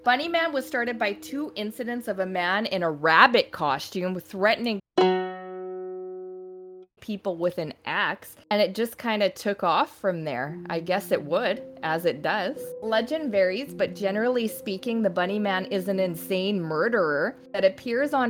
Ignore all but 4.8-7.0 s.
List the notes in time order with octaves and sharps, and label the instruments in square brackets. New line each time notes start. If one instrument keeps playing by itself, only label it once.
[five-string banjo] F#3 F#4